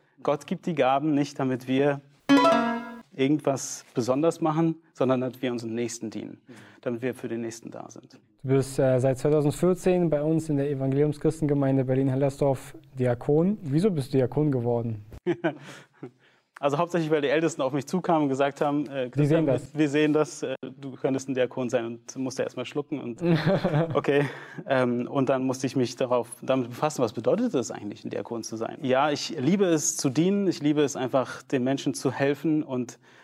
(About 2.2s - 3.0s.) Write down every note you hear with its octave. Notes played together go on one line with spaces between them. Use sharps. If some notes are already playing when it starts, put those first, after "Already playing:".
C#4
B4
E5
A#3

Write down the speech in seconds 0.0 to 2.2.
Gott gibt die Gaben nicht, damit wir